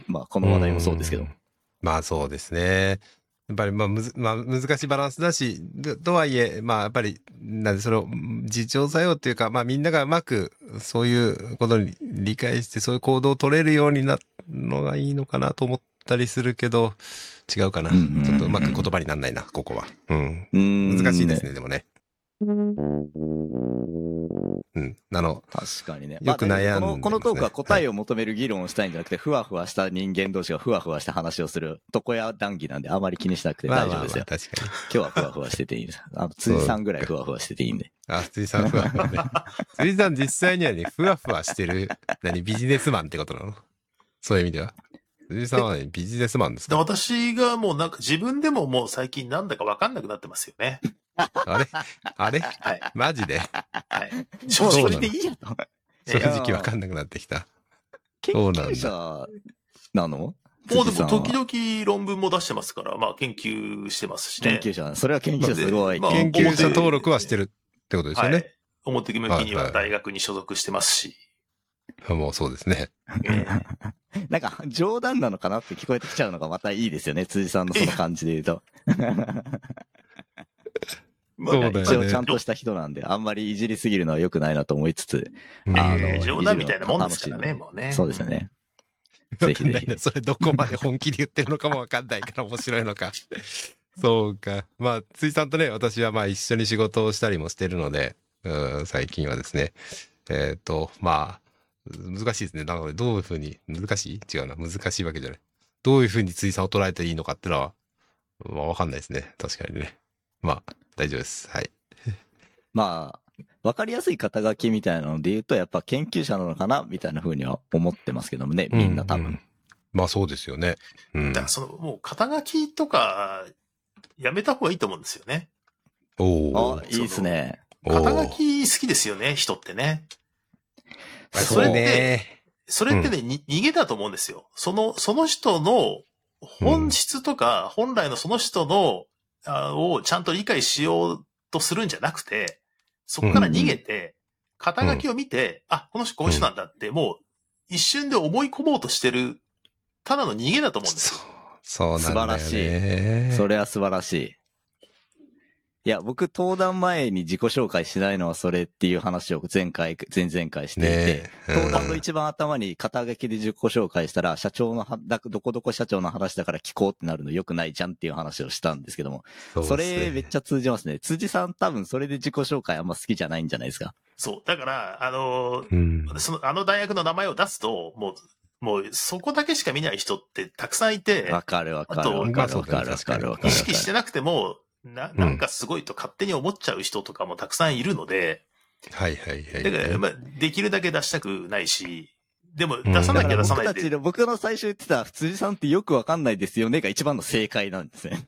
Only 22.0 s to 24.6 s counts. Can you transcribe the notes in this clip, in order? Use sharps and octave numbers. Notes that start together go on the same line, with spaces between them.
G#3
D2
D#2
B1
E2
F#1